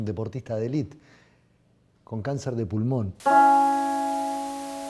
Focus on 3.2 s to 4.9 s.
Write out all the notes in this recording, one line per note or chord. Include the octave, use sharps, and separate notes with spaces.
C#4 E4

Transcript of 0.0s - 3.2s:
deportista de élite con cáncer de pulmón.